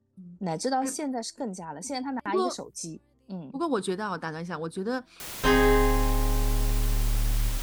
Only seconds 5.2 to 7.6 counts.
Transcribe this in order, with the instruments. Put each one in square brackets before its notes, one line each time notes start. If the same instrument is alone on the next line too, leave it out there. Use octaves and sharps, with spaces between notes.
[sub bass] D1 [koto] C4 D#4 G#4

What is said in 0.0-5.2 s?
乃至到现在是更加了。现在她拿一个手机。嗯，不过我觉得我打断一下，我觉得